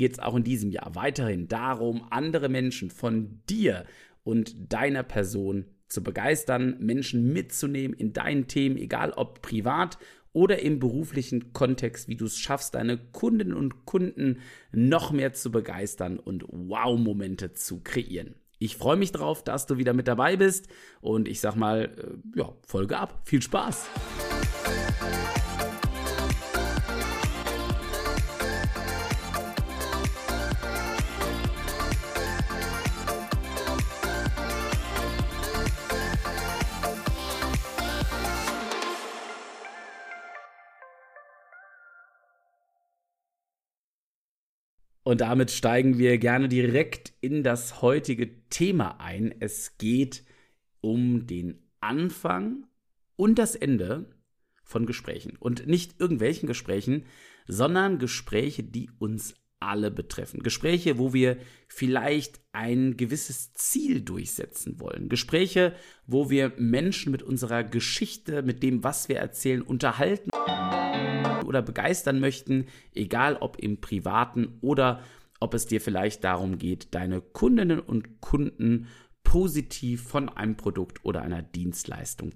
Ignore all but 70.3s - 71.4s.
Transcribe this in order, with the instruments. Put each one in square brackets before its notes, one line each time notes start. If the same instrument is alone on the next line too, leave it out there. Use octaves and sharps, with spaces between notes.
[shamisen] A#3 D4 G4
[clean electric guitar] F#2 F#5
[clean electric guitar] C#4 [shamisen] F4 C5 A5
[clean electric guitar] C#3 A3 C4
[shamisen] A#3 A#4 D5